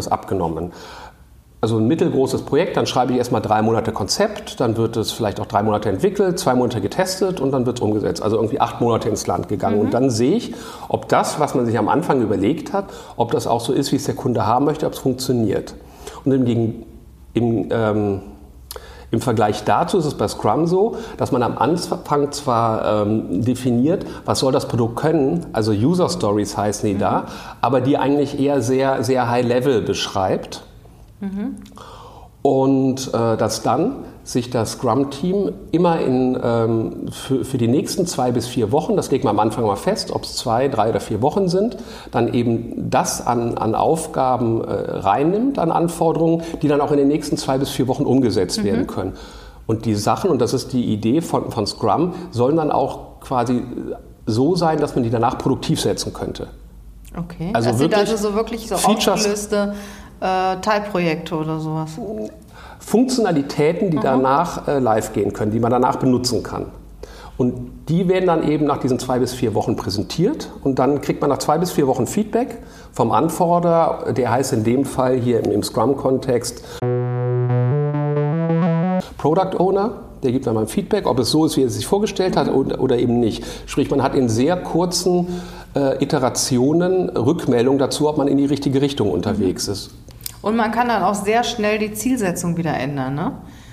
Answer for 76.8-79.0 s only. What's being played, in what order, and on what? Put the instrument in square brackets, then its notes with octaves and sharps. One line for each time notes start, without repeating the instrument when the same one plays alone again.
[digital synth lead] B2
B2
D3
D3
D3
E3
E3
F#3
E3
F#3